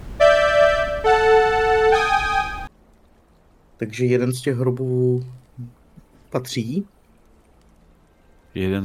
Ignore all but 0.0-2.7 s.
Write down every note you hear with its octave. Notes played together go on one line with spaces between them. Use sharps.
D5 E5 G6
A4 F#5 A5
G5 G#5 D#6